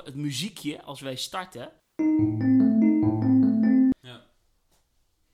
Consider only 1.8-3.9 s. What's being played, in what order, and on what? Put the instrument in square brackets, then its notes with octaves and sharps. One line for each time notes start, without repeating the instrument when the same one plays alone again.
[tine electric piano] D#4
A2
C4
A3
D#4
A2
C4
A3
C4